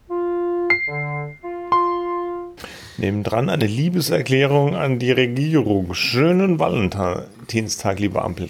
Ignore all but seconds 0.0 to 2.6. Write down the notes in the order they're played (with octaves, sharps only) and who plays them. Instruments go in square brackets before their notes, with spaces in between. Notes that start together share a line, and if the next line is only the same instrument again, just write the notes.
[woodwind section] F4
[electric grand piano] C7
[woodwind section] D3
F4
[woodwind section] F4 [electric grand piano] C6